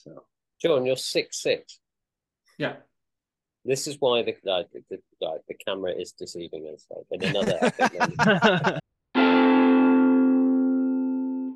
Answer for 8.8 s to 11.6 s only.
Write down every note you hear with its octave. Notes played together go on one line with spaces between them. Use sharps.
C4 F4 G4 A4 C5 F5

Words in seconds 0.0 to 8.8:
So John, you're six six. Yeah. This is why the like, the, the, the camera is deceiving us. Like in another epic